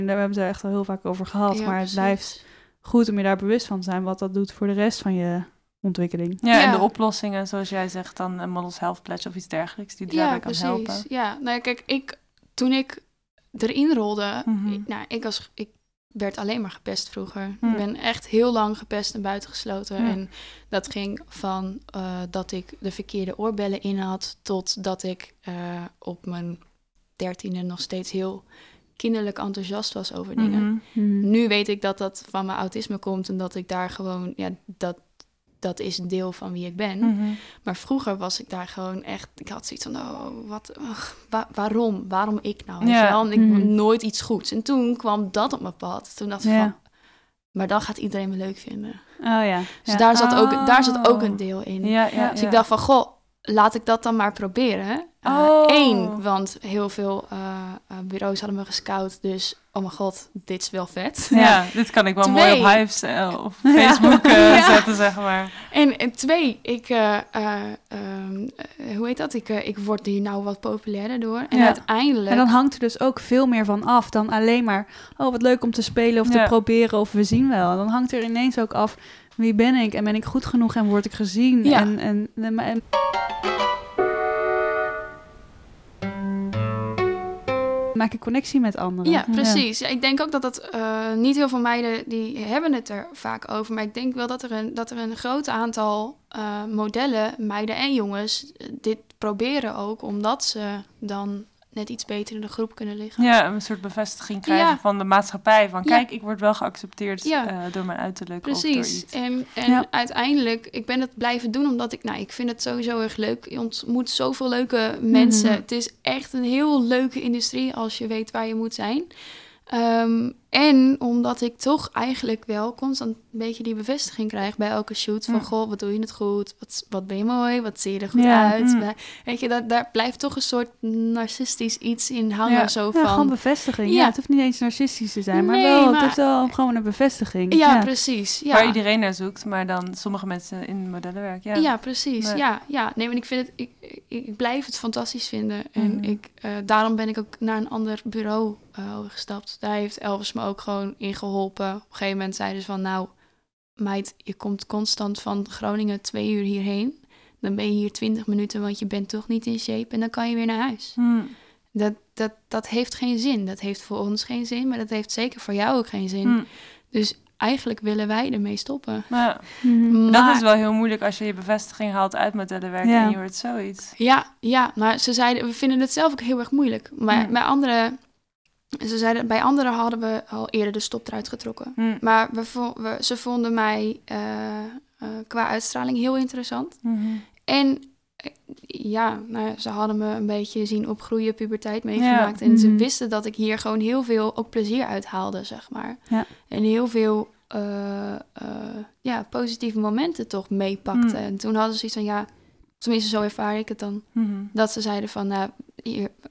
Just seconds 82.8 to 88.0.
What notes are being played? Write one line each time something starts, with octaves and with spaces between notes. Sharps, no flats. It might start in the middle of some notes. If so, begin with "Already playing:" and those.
C#5 D5 A#5 C#6
F5 G5 A#5
A5
F#4 G#4 C5 E5
B4 D5 A#5 B5
D4 F#4 A4 D#5
G3
A2
F#4
C4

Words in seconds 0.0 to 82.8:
En daar hebben we het echt al heel vaak over gehad. Ja, maar het precies. blijft goed om je daar bewust van te zijn... wat dat doet voor de rest van je ontwikkeling. Ja, en de oplossingen, zoals jij zegt, dan een Models Health Pledge of iets dergelijks, die daarbij kan helpen. Ja, nou ja, kijk, ik, toen ik erin rolde, Mhm. ik- nou, ik, was, ik werd alleen maar gepest vroeger. Ik ben echt heel lang gepest en buitengesloten. Ja. En dat ging van eh, dat ik de verkeerde oorbellen in had, tot dat ik eh, op mijn dertiende nog steeds heel kinderlijk enthousiast was over dingen. Mhm. Nu weet ik dat dat van mijn autisme komt en dat ik daar gewoon, ja, dat, dat is een deel van wie ik ben. Mhm. Maar vroeger was ik daar gewoon echt, ik had zoiets van, oh, wat, wa- waarom? Waarom ik nou? Ja. wel? En ik Mhm. nooit iets goeds. En toen kwam dat op mijn pad. Toen dacht ik Ja. van, maar dan gaat iedereen me leuk vinden. Oh ja. Dus ja. daar, zat ook, daar zat ook Oh. een deel in. Ja, ja, Dus ik dacht van, goh, laat ik dat dan maar proberen. Eh, Oh. Eén, want heel veel eh, eh, bureaus hadden me gescout. Dus, oh mijn god, dit is wel vet. Ja, dit kan ik wel mooi op Hives eh, of Facebook Ja. zetten, zeg maar. En, en twee, ik, eh, eh, ehm, ehm, eh, hoe heet dat? Ik, ik word hier nou wat populairder door. En uiteindelijk... En dan hangt er dus ook veel meer van af dan alleen maar... oh, wat leuk om te spelen of te proberen of we zien wel. Dan hangt er ineens ook af wie ben ik en ben ik goed genoeg en word ik gezien en, en, en,